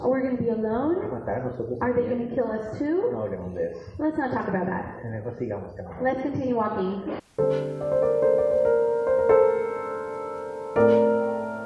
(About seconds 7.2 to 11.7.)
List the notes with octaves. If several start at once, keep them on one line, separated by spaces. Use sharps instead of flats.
D3 G3 C4 A4 C5
D5
C5
A#4 D5
A4 C5
D5
C5
A#4
C5
A#4
A4 C5
A2 A3 C4 A#4 D5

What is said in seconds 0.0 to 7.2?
Are we going to be ¿Van a alone? matar a nosotros? Are they going to kill us too? No hablemos de eso. Let's not talk about that. Mejor sigamos caminando. Let's continue walking.